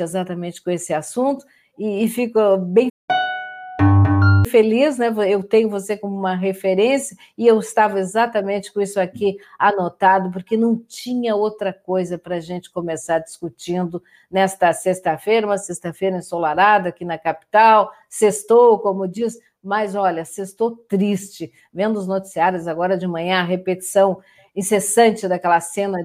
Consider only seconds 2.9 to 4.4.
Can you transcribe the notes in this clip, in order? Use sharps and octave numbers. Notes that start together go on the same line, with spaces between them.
F#5
G2
G2
F6